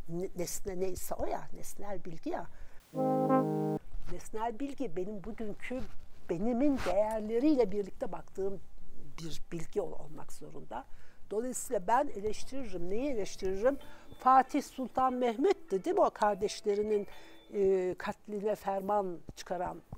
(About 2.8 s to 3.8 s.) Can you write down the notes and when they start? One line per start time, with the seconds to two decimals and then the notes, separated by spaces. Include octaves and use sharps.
2.94 D#3 G#3 C4
3.29 C4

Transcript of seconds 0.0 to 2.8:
Nesne neyse o ya, nesnel bilgi ya.